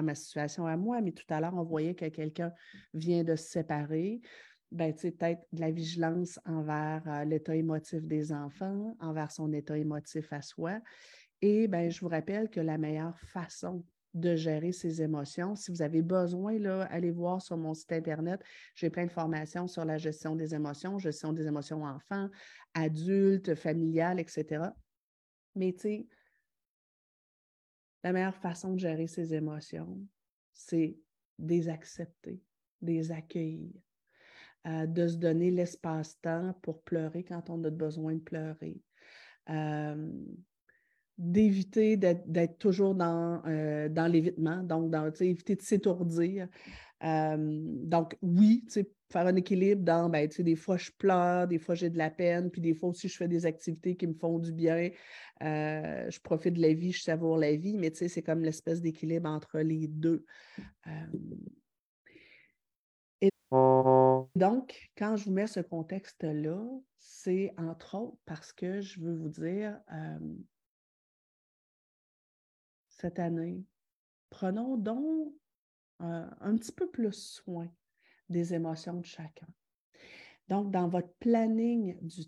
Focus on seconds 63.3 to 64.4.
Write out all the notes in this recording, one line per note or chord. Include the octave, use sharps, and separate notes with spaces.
C3
C3